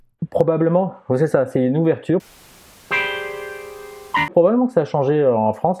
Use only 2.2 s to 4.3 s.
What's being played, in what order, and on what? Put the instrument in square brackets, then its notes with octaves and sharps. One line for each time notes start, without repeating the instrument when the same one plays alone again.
[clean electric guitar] G4 G#4 C5 D5 B5
D#2 D4 D5 A#5 B5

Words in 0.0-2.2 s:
Probablement, c'est ça, c'est une ouverture.